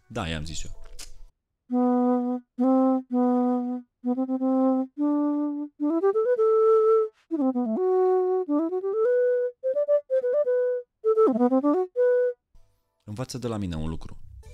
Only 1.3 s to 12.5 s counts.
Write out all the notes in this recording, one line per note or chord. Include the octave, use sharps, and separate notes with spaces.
B3
B3
C4
B3
B3
C4
C4
C4
D4
D4
E4
G4
A4
B4
A4
E4
D4
C4
B3
A3
F#4
D4
E4
F#4
G4
A4
B4
C5
D5
D5
C5
B4
D5
B4
A4
A4
C4
A3
B3
C4
D4
F#4
B4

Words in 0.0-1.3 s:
Da, i-am zis eu.